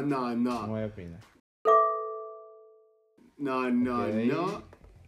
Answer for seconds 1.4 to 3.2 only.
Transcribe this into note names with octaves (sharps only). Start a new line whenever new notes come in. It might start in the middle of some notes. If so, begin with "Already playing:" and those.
A4 B4 E5 D6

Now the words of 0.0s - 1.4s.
no, No no. voy a opinar.